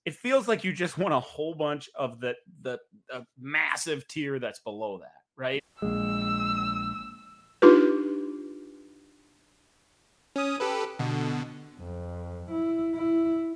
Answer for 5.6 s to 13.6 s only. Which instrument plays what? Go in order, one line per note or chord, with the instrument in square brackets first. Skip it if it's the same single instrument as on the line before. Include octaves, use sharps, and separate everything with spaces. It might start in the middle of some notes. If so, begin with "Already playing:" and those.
[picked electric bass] A#1 G#3 [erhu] E6
[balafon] D4 D#4 F4 G4 B4
[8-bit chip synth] C#4 D#6
G4 A4 B4
B2 D3
[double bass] F2
E4
E4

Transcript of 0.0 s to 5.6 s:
It feels like you just want a whole bunch of the the massive tier that's below that, right?